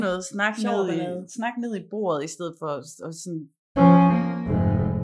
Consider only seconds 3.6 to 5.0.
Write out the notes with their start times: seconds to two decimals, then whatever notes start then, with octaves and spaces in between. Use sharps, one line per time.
3.76 F3 C#4
4.12 A#3
4.46 F1 G#2